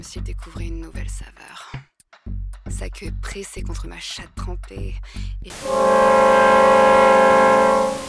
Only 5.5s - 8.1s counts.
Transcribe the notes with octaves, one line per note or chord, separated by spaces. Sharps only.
G3 A3 C#4 C5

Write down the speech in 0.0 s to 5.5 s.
s'il découvrait une nouvelle saveur. Sa queue pressée contre ma chatte trempée et